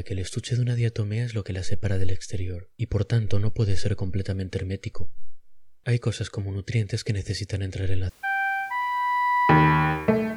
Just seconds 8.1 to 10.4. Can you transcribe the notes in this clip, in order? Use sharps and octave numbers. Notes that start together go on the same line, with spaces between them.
G5
B5
D#2
A3